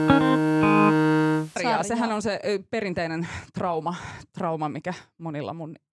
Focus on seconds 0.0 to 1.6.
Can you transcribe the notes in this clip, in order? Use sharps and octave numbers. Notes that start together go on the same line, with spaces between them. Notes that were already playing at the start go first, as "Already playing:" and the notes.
Already playing: D#3
C#4
C4
G#3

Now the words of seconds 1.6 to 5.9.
sarjaa. Sehän on se perinteinen trauma, trauma, mikä monilla mun